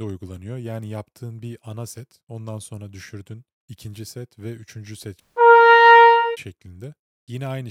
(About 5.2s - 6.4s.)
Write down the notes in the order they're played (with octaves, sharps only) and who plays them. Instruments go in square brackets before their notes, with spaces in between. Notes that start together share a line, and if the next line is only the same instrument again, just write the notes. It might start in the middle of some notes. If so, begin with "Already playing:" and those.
[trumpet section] A#4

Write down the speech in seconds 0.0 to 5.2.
uygulanıyor. Yani yaptığın bir ana set, ondan sonra düşürdün ikinci set ve üçüncü set